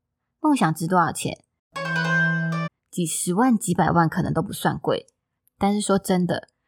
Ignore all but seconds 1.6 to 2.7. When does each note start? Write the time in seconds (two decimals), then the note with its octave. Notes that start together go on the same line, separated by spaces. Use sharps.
1.76 E3 C#5
1.85 C5
1.96 B4
2.04 C5
2.52 D5